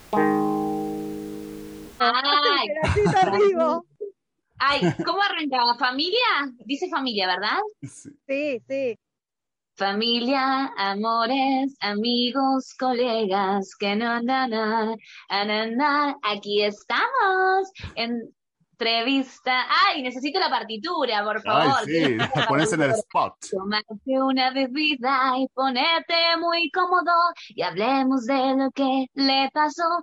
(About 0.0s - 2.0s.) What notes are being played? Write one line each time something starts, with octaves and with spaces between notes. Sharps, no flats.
D#3 G#3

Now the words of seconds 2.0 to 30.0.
Ay. Hacela en vivo. Ay, ¿cómo arrancaba? ¿Familia? Dice familia, ¿verdad? Sí. Sí, sí. Familia, amores, amigos, colegas, que no, no, no, no, no. aquí estamos en entrevista. Ay, necesito la partitura, por favor. Ay, sí, pones en el spot. Tomate una bebida y ponete muy cómodo y hablemos de lo que le pasó